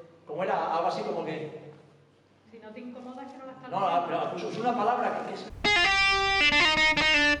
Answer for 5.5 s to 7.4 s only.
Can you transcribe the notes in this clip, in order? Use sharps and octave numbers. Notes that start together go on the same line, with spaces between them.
G#4
F4
G4
D4
D4
F4
D#4
D#4
D4
D#4
D4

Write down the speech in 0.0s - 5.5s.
¿Cómo era? Algo así como que... Si no te incomoda que no la estás No, pero es una palabra que, es